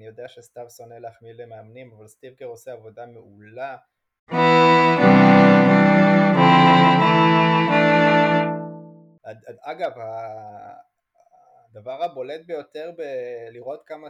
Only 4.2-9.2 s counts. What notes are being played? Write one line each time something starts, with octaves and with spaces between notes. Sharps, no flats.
E3 B3 E4
C3 E3 G3 B3 D4
E3 G3 D4
D3 F3 C4 E4
E3 A3 E4
E3 A3 D4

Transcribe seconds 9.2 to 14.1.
אגב, הדבר הבולט ביותר בלראות כמה